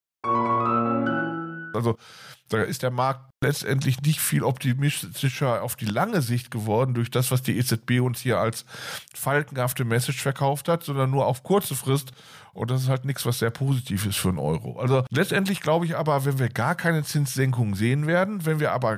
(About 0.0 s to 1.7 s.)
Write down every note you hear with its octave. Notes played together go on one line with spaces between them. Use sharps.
A#2 C#6
B5
A#2 C#6
D#6
A#2 E6
C#4
E3 F#6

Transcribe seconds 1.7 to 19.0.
Also da ist der Markt letztendlich nicht viel optimistischer auf die lange Sicht geworden durch das, was die EZB uns hier als falkenhafte Message verkauft hat, sondern nur auf kurze Frist. Und das ist halt nichts, was sehr positiv ist für einen Euro. Also letztendlich glaube ich aber, wenn wir gar keine Zinssenkungen sehen werden, wenn wir aber